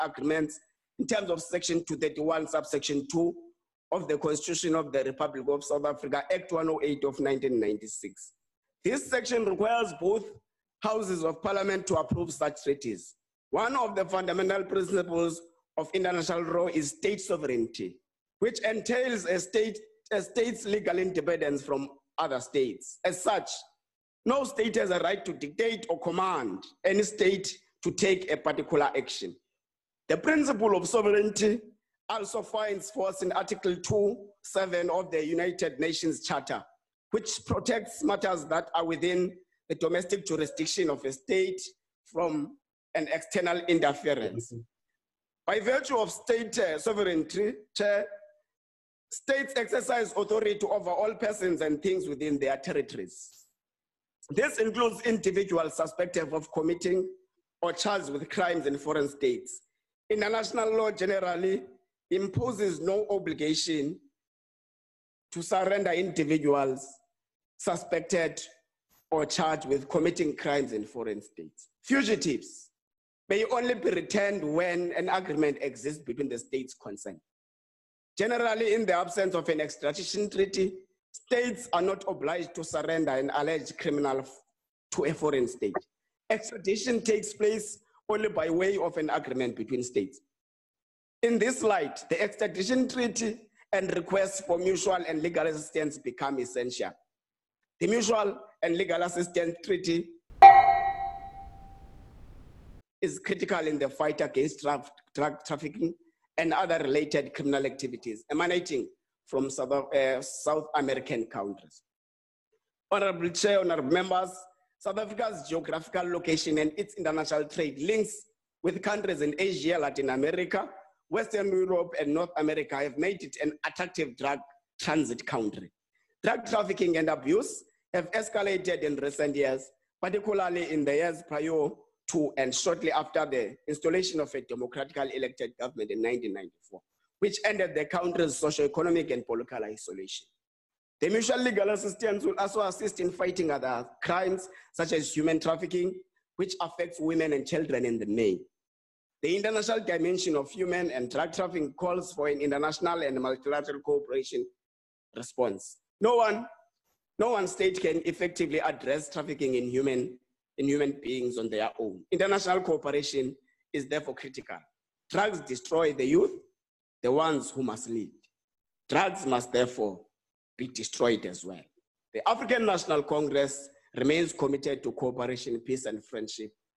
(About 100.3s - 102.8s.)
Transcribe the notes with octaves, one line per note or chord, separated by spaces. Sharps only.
F5 G5